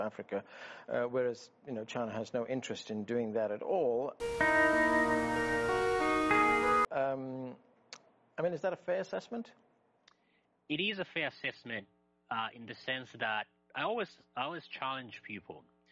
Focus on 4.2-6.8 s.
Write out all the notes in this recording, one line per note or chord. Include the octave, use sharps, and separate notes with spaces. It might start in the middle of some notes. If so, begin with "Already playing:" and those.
Already playing: A#4
D#4 E4
A#3
A#2
A#4
F#4
D#4
A#3 G#4
B4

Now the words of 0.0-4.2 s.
Africa, uh, whereas you know China has no interest in doing that at all.